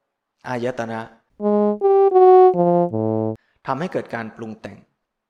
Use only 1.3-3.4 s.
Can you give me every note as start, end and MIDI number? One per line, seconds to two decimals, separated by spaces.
1.42 1.71 56
1.82 2.08 67
2.12 2.48 66
2.55 2.84 53
2.92 3.30 45